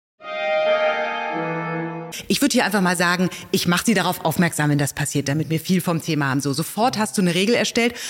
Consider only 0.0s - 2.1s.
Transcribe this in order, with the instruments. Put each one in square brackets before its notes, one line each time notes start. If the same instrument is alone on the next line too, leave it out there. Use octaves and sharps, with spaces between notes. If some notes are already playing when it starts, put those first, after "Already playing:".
[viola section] D#5 F5 G5
[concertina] A#3 A4 G#5
[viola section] E3